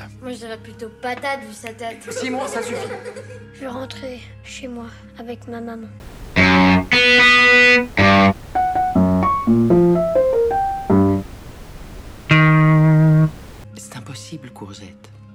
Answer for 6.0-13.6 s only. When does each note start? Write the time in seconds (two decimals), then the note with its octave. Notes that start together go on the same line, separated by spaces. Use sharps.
6.37 F#2
6.93 B3
7.20 B3
7.99 G2
8.55 F#5
8.75 F#5
8.95 F#2
9.23 C#6
9.47 A#2
9.70 F3
9.95 E5
10.15 C5
10.33 A#4
10.51 G5
10.90 G2
12.31 D#3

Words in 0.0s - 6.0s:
moi je dirais plutôt patate vu sa tête. Simon, ça suffit. Je vais rentrer chez moi avec ma maman.